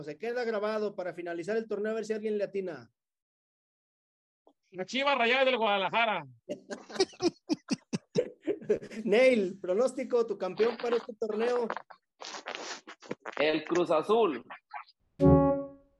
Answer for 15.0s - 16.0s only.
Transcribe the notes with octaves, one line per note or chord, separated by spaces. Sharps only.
D#2 C#3 F#3 C#4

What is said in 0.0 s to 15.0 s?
Se queda grabado para finalizar el torneo a ver si alguien le atina. La Chivas Rayadas del Guadalajara. Neil, pronóstico, tu campeón para este torneo. El Cruz Azul.